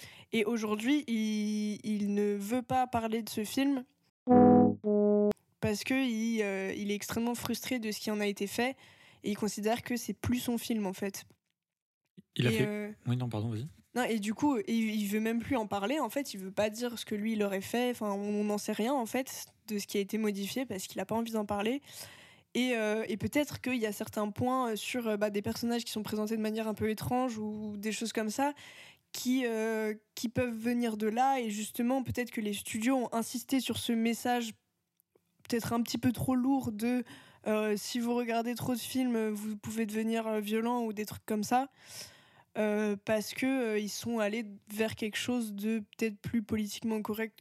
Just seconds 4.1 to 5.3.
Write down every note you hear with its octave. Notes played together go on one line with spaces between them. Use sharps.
G#2 E3 G#3 B3
G#3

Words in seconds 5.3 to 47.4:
parce que il, est extrêmement frustré de ce qui en a été fait et il considère que c'est plus son film en fait. Il a fait. Oui, non, pardon, vas-y. Non, et du coup, il, il veut même plus en parler. En fait, il veut pas dire ce que lui il aurait fait. Enfin, on n'en sait rien en fait de ce qui a été modifié parce qu'il a pas envie d'en parler. Et, euh, et peut-être qu'il y a certains points sur euh, bah, des personnages qui sont présentés de manière un peu étrange ou des choses comme ça qui, euh, qui peuvent venir de là. Et justement, peut-être que les studios ont insisté sur ce message peut-être un petit peu trop lourd de euh, si vous regardez trop de films, vous pouvez devenir euh, violent ou des trucs comme ça. Euh, parce que euh, ils sont allés vers quelque chose de peut-être plus politiquement correct